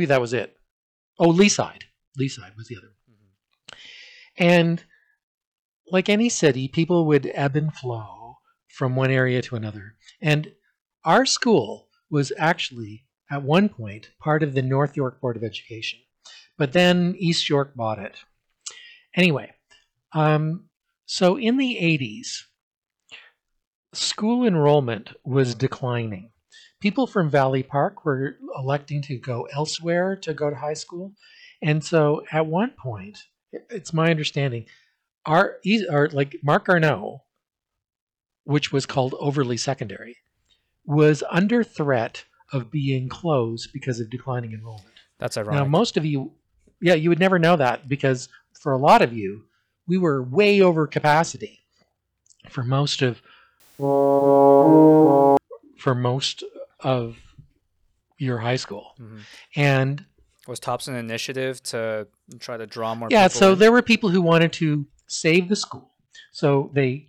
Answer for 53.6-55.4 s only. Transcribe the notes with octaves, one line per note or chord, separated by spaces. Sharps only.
C#3
C#3
D#3
C#3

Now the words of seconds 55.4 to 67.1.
for most of your high school, Mhm. and Was Tops an initiative to try to draw more? yeah, so in? there were people who wanted to save the school, so they